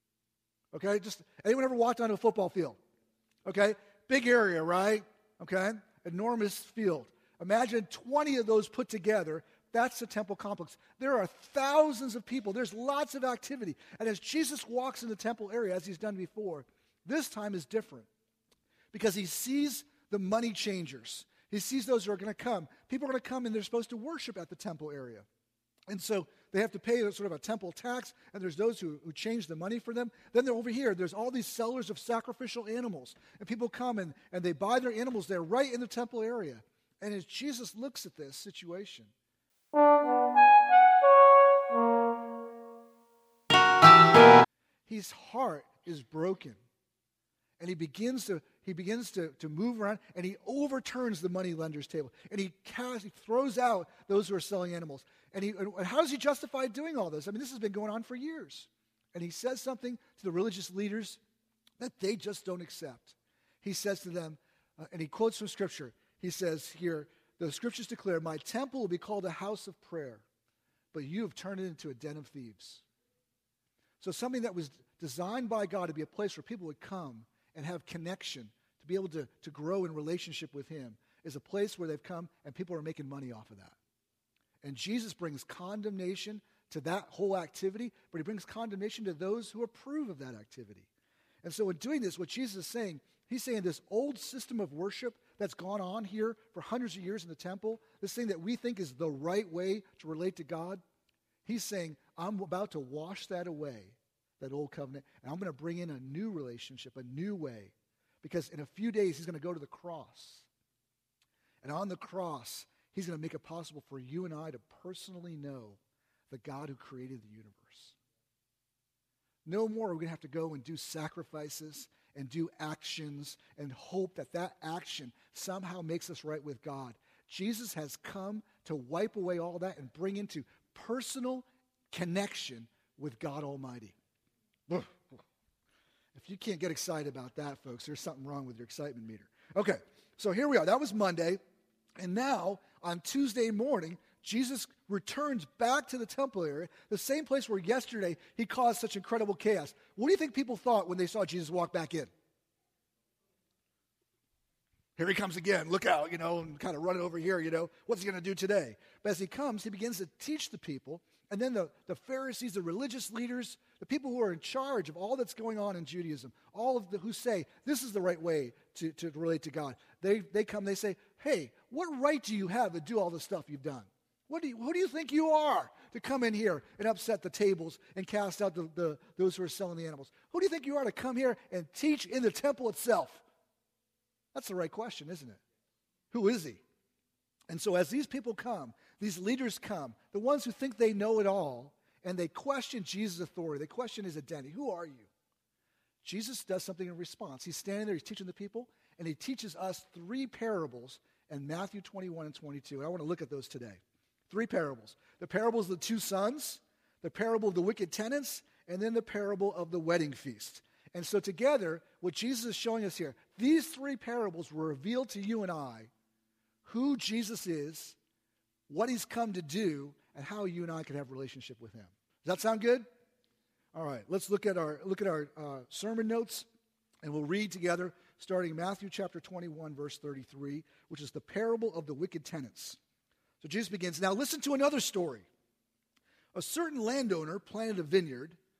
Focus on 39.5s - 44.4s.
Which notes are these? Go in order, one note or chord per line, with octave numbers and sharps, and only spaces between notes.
D4
B3
G#5
F#5
C#5
A#3
F#4 A#4
E3 G4 A5 E6
B2 A#3 B3 A#4 G#5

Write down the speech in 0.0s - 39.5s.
Okay, just anyone ever walked onto a football field? Okay, big area, right? Okay, enormous field. Imagine 20 of those put together. That's the temple complex. There are thousands of people. There's lots of activity. And as Jesus walks in the temple area, as he's done before, this time is different because he sees the money changers. He sees those who are going to come. People are going to come and they're supposed to worship at the temple area. And so they have to pay sort of a temple tax, and there's those who, who change the money for them. Then they're over here, there's all these sellers of sacrificial animals. And people come and, and they buy their animals there right in the temple area. And as Jesus looks at this situation,